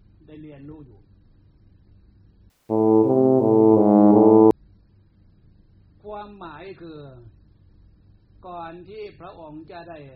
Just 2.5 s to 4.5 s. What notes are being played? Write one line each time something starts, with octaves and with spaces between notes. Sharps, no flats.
A2
C3
A2
G#2
A2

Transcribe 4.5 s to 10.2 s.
ความหมายคือก่อนที่พระองค์จะได้